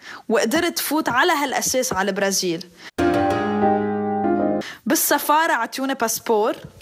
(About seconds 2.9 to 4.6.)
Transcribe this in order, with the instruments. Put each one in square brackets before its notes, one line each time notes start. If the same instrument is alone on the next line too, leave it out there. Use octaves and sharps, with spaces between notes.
[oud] F2 F3 [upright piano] D4 F4
[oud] G2 G3
G#2 G#3
[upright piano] D#4 G4
D4 F4
C4 D#4